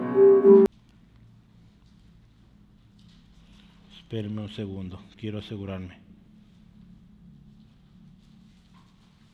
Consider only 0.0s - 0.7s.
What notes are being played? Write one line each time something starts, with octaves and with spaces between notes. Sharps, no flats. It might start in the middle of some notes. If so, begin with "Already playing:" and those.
Already playing: C#2 B2 F#3 B3
G4
A2 G3 G4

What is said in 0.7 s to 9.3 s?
Espérenme un segundo, quiero asegurarme.